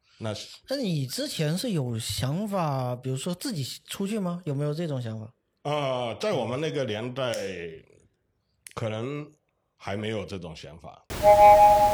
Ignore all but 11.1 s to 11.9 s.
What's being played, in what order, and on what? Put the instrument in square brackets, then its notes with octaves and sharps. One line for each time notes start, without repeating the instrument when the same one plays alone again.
[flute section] D#5 G#5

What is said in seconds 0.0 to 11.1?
那是那你之前是有想法，比如说自己出去吗？有没有这种想法？啊、在我们那个年代，可能还没有这种想法。